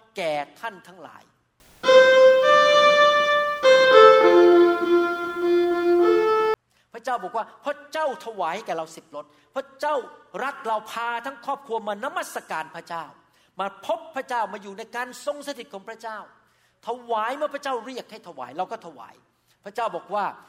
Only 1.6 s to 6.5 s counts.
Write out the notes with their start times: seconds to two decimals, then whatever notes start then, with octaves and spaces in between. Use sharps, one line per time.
1.84 C5
2.43 D5
3.63 C5
3.93 A4
4.23 F4
4.53 F4
4.83 F4
5.42 F4
5.72 F4
6.02 A4